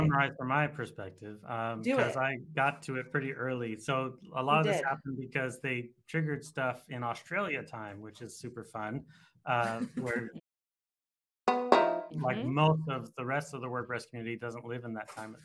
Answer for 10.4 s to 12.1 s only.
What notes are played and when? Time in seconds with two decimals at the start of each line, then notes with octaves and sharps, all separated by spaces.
11.48 B3
11.72 F3 D#4 E4